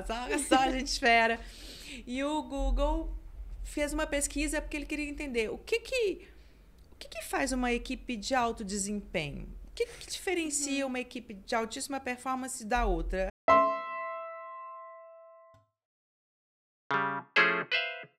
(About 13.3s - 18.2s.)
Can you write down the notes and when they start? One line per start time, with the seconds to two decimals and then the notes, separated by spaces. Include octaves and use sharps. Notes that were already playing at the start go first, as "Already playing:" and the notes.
13.48 E5 C6
16.91 C#3 G3
17.36 F3 A3 C#4 E4 G#4 C5
17.72 B4 C5 E5 F5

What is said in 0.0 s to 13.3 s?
Só, só a gente espera. E o Google fez uma pesquisa porque ele queria entender o que que, o que, que faz uma equipe de alto desempenho que, que diferencia uhum. uma equipe de altíssima performance da outra?